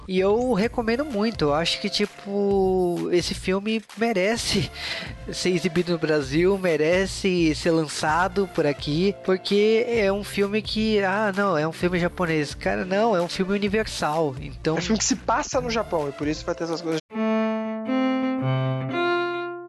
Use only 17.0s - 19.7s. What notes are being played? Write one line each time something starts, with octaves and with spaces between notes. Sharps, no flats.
A3
C4
C3
F4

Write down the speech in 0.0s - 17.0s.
E eu recomendo muito. Eu acho que, tipo, esse filme merece ser exibido no Brasil, merece ser lançado por aqui, porque é um filme que, ah, não, é um filme japonês. Cara, não, é um filme universal. Então. É um filme que se passa no Japão e por isso vai ter essas coisas